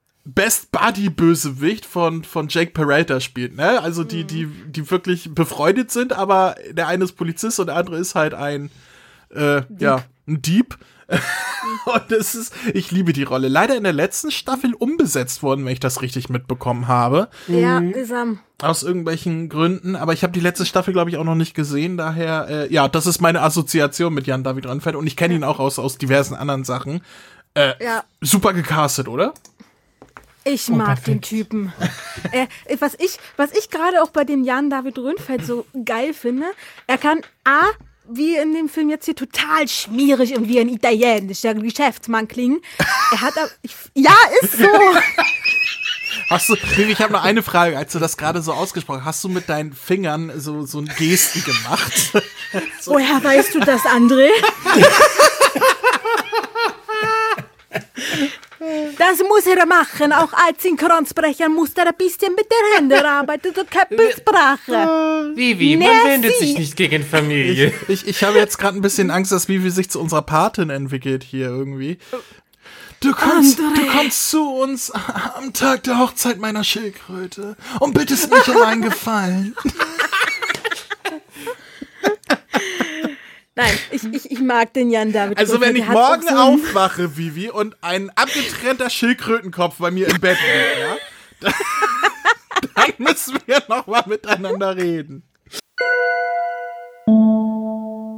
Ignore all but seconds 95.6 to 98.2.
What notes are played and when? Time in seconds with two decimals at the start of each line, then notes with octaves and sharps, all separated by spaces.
95.78 B4 F5 F#6
97.08 A3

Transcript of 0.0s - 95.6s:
Best Buddy Bösewicht von von Jake Peralta spielt, ne? Also die die die wirklich befreundet sind, aber der eine ist Polizist und der andere ist halt ein äh, ja, ein Dieb. und das ist, ich liebe die Rolle. Leider in der letzten Staffel umbesetzt worden, wenn ich das richtig mitbekommen habe. Ja, Isam. Mhm. Aus irgendwelchen Gründen, aber ich habe die letzte Staffel, glaube ich, auch noch nicht gesehen. Daher, äh, ja, das ist meine Assoziation mit Jan David Randfeld und ich kenne ihn auch aus, aus diversen anderen Sachen. Äh, ja. Super gecastet, oder? Ich oh, mag den Typen. äh, was ich, was ich gerade auch bei dem Jan David Röhnfeld so geil finde, er kann A, wie in dem Film jetzt hier total schmierig und wie ein italienischer Geschäftsmann klingen. Er hat aber, ich, ja, ist so. Hast du, ich habe noch eine Frage, als du das gerade so ausgesprochen hast, du mit deinen Fingern so, so ein Gesten gemacht? so. Woher weißt du das, André? Das muss er machen. Auch als Synchronsprecher muss er ein bisschen mit den Händen arbeiten und Körpersprache. Vivi, man Merci. wendet sich nicht gegen Familie. Ich, ich, ich habe jetzt gerade ein bisschen Angst, dass Vivi sich zu unserer Patin entwickelt hier irgendwie. Du kommst, du kommst zu uns am Tag der Hochzeit meiner Schildkröte und bittest mich um einen Gefallen. Nein, ich, ich, ich mag den Jan David. Also wenn ich morgen so aufwache, Vivi, und ein abgetrennter Schildkrötenkopf bei mir im Bett liegt, ja, dann, dann müssen wir noch mal miteinander reden.